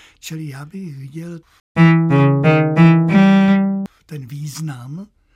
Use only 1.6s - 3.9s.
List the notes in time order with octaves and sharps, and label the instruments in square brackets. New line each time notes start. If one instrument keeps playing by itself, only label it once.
[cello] E3
C#3
D#3
E3
G3